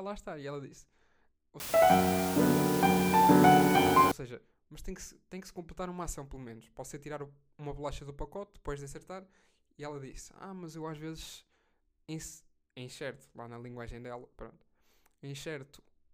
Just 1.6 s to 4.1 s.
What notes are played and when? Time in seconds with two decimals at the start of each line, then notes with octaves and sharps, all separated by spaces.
1.74 E5
1.82 F#5
1.90 F#2 G5
2.36 D3 F#3 B3
2.83 F#2 G5
3.14 A5
3.29 D3 F#3 B3
3.44 F#5
3.75 F#2 G5
3.96 C6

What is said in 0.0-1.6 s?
lá estar. E ela disse. Ou